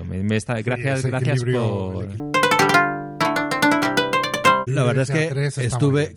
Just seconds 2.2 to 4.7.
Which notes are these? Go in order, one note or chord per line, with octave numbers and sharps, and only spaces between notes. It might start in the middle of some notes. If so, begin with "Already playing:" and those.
Already playing: D3
C5
B4
A4
D3 G3 G4
F4 G4
D3 A3 E4
D4
C4
D4
E4
C3 G3 G4
B4
C5
D5
D5
C3 G3 C5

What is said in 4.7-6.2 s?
La verdad es que estuve, bien, sí.